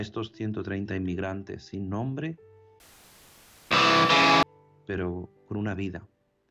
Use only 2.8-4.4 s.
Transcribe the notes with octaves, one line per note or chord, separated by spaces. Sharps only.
C2 E3
C#3 E3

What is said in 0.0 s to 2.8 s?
estos 130 inmigrantes sin nombre,